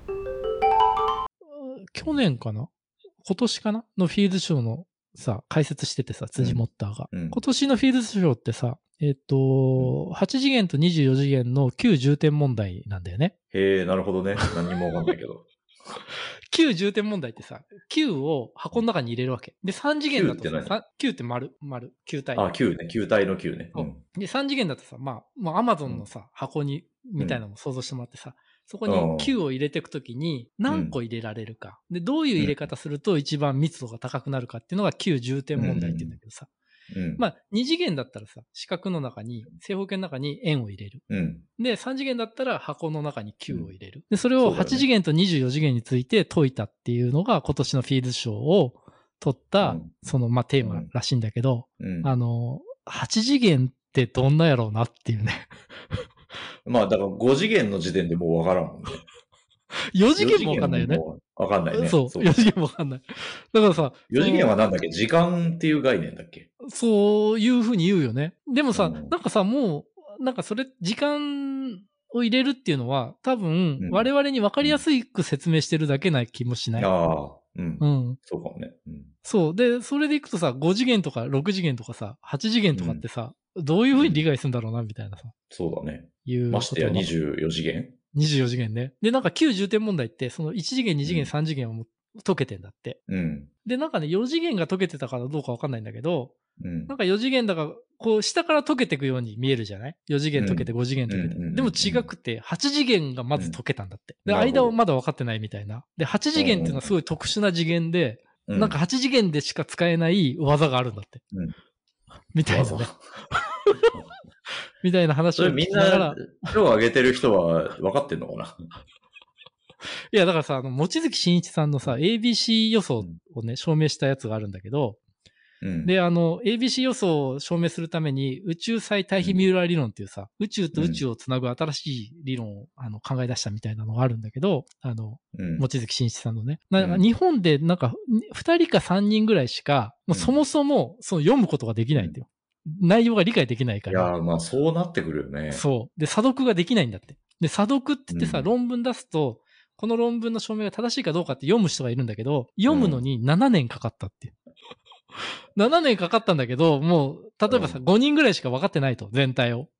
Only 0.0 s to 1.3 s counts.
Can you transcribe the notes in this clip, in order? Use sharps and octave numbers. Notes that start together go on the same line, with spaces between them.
G4
C5
A4
A4 G5
A5
A4 B5
A4 D6
C6